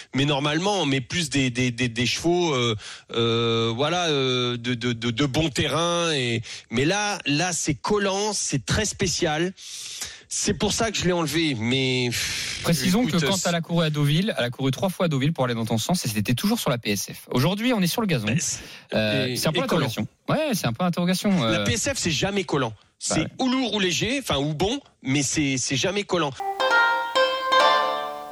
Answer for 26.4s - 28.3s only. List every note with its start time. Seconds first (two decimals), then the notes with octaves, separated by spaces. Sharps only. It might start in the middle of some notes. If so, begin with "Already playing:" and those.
Already playing: G4
26.60 C5
26.71 A#4
27.15 C5
27.52 C5
27.59 D3 A3 D5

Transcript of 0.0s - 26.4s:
Mais normalement, on met plus des des des, des chevaux, euh, euh, voilà, euh, de, de de de bons terrains. Et mais là là c'est collant, c'est très spécial. C'est pour ça que je l'ai enlevé. Mais Précisons Écoute, que quand elle a couru à Deauville, elle a couru trois fois à Deauville pour aller dans ton sens et c'était toujours sur la PSF. Aujourd'hui, on est sur le gazon. Euh, c'est un collant. d'interrogation. Ouais, c'est un point d'interrogation. La Euh, PSF, c'est jamais collant. C'est ou lourd ou léger, enfin ou bon, mais c'est c'est jamais collant.